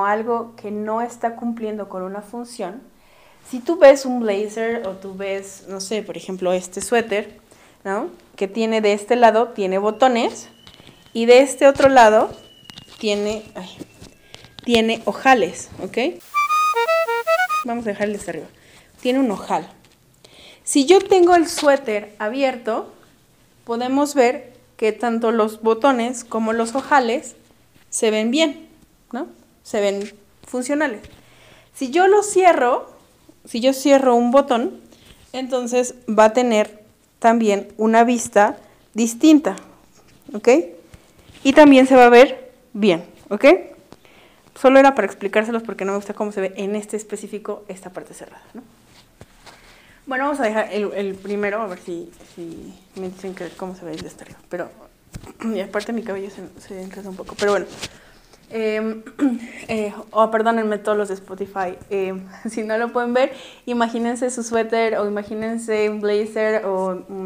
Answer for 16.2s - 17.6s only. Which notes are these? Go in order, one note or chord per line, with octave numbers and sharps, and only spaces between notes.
D6
D#6
A#4
E5
A#4
E5
F#5
D#6